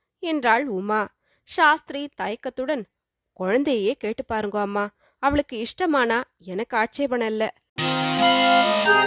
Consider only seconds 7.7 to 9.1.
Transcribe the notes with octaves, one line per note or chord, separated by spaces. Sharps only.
D#3 C4 F4
G#3 F5 B5
A3 D#5
C3 G#4 G5 A#5 G6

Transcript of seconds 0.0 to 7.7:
என்றாள் உமா. சாஸ்திரி தயக்கத்துடன் குழந்தையே கேட்டு பாருங்க அம்மா அவளுக்கு இஷ்டமானா எனக்கு ஆட்சேபணம் இல்ல